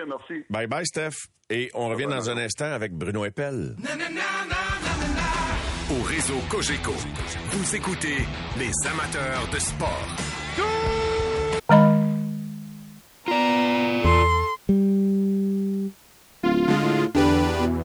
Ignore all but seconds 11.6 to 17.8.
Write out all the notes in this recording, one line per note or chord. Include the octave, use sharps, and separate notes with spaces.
D#3 G#3 D#5 B5
B3 F4 D5 A#5
E2 A4 C6
G3
D1 F4
D3 G#3
A2
E2 D3 D4 G4 B4
B2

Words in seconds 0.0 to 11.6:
Merci. Bye bye, Steph. Et on revient dans un instant avec Bruno Eppel. Au réseau Cogeco, vous écoutez les amateurs de sport.